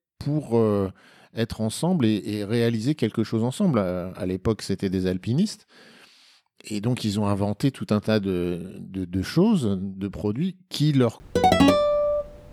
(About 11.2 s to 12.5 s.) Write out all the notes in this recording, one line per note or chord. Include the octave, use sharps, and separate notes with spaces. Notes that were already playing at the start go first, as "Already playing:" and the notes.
B4
F#5
E5
C#4
D5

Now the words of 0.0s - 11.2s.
pour euh, être ensemble et, et, réaliser quelque chose ensemble. À, à l'époque, c'était des alpinistes. Et donc, ils ont inventé tout un tas de, de, choses, de produits qui leur